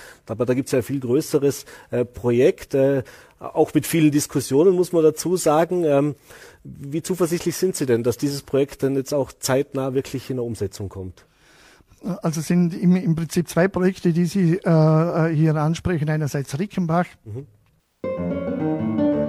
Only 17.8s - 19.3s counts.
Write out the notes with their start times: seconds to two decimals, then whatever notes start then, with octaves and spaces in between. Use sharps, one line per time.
18.04 C5
18.17 F2
18.30 C#4
18.47 B3
18.60 D#3
18.79 A2
18.98 D4
19.12 D2